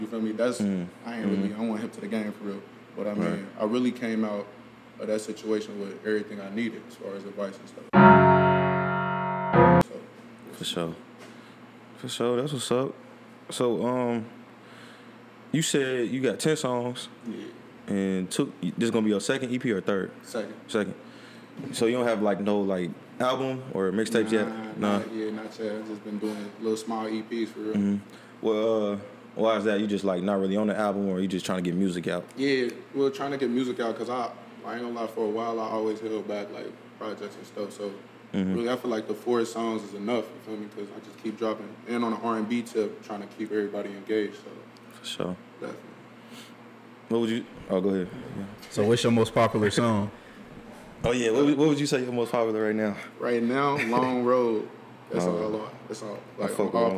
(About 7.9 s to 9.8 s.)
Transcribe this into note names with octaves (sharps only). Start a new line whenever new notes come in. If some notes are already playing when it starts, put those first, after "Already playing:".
F#2 C#3 F#3 C#4
F2 C#3 F3 B3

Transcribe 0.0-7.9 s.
You feel me? That's Mm. I ain't really I want hip to the game for real. But I mean, Right. I really came out of that situation with everything I needed as far as advice and stuff.